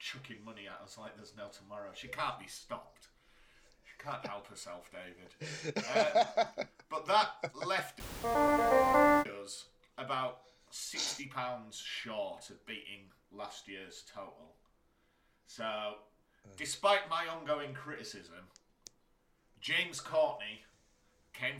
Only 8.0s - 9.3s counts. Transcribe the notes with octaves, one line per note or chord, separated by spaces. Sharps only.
A#3
D4
D4
A#3
C4
D4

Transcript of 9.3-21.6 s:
us about sixty pounds short of beating last year's total. So, despite my ongoing criticism, James Courtney came